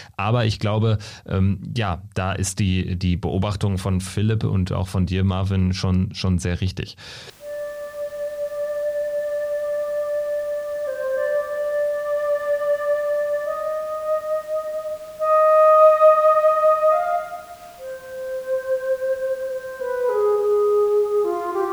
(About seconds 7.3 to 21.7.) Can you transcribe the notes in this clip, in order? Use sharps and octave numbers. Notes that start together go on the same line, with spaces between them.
D5
C5
D5
D5
D#5
D#5
F5
C5
C5
B4
G#4
G#4
F4
G4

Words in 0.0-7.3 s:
Aber ich glaube, ähm, ja, da ist die die, Beobachtung von Philipp und auch von dir, Marvin, schon, schon sehr richtig.